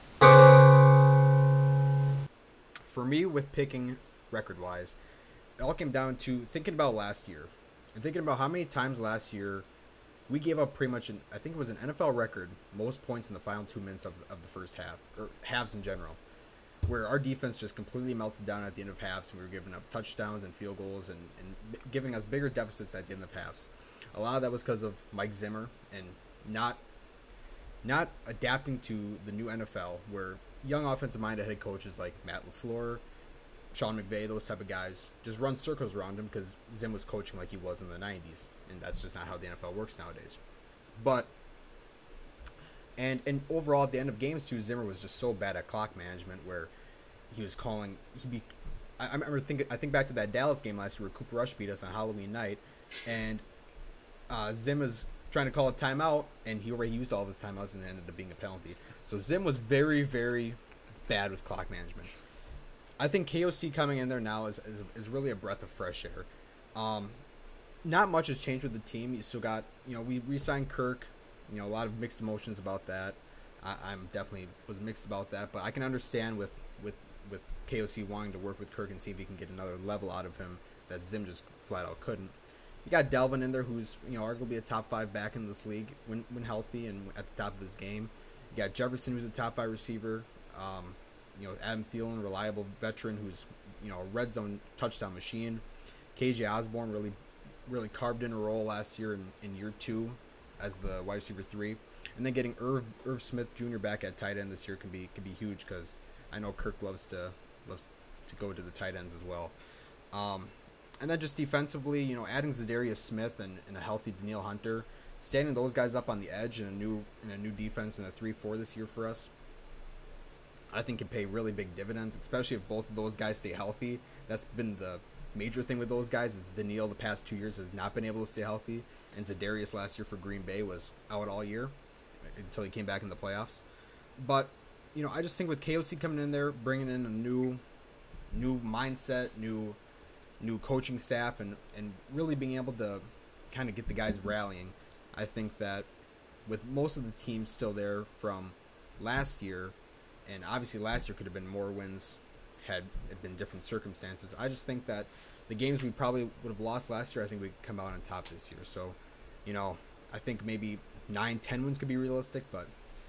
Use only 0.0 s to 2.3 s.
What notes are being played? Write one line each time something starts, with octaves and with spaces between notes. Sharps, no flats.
C#3 G#4 B4 C5 C#6 D6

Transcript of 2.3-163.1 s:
for me, with picking record wise, it all came down to thinking about last year and thinking about how many times last year we gave up pretty much, an, I think it was an NFL record, most points in the final two minutes of, of the first half, or halves in general, where our defense just completely melted down at the end of halves and we were giving up touchdowns and field goals and, and giving us bigger deficits at the end of halves. A lot of that was because of Mike Zimmer and not not adapting to the new NFL, where young offensive minded head coaches like Matt LaFleur, Sean McVay, those type of guys, just run circles around him because Zim was coaching like he was in the 90s. And that's just not how the NFL works nowadays. But, and, and overall, at the end of games, too, Zimmer was just so bad at clock management where he was calling, he'd be, I, I remember thinking, I think back to that Dallas game last year where Cooper Rush beat us on Halloween night. And uh, Zim was trying to call a timeout, and he already used all of his timeouts, and it ended up being a penalty. So Zim was very, very bad with clock management. I think KOC coming in there now is, is, is really a breath of fresh air. Um, not much has changed with the team. You still got, you know, we re-signed Kirk. You know, a lot of mixed emotions about that. I, am definitely was mixed about that, but I can understand with with with KOC wanting to work with Kirk and see if he can get another level out of him that Zim just flat out couldn't. You got Dalvin in there, who's you know arguably a top five back in this league when when healthy and at the top of his game. You got Jefferson, who's a top five receiver. Um, you know Adam Thielen, reliable veteran, who's you know a red zone touchdown machine. KJ Osborne really really carved in a role last year in, in year two as the wide receiver three, and then getting Irv Irv Smith Jr. back at tight end this year can be can be huge because I know Kirk loves to loves to go to the tight ends as well. Um, and then just defensively, you know, adding Za'Darius Smith and, and a healthy Danielle Hunter, standing those guys up on the edge in a new in a new defense in a three four this year for us. I think can pay really big dividends, especially if both of those guys stay healthy. That's been the major thing with those guys is Danielle the past two years has not been able to stay healthy, and Za'Darius last year for Green Bay was out all year until he came back in the playoffs. But you know, I just think with KOC coming in there, bringing in a new, new mindset, new, new coaching staff, and and really being able to kind of get the guys rallying, I think that with most of the teams still there from last year, and obviously last year could have been more wins had it been different circumstances. I just think that the games we probably would have lost last year, I think we'd come out on top this year. So, you know, I think maybe nine, ten wins could be realistic, but